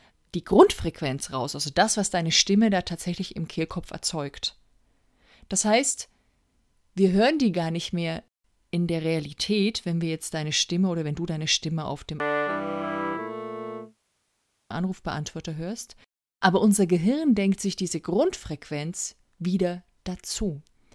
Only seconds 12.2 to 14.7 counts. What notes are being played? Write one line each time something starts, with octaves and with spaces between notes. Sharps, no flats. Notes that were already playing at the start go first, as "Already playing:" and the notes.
Already playing: D3 D4
G2 E3 G3
E4
A#2 A3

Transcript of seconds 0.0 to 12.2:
die Grundfrequenz raus, also das, was deine Stimme da tatsächlich im Kehlkopf erzeugt. Das heißt, wir hören die gar nicht mehr in der Realität, wenn wir jetzt deine Stimme oder wenn du deine Stimme auf dem